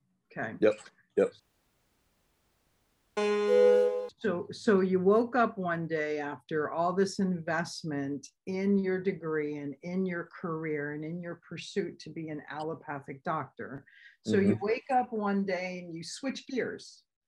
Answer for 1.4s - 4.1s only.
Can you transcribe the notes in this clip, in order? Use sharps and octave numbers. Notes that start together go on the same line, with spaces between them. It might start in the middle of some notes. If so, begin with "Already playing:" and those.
G#3
B4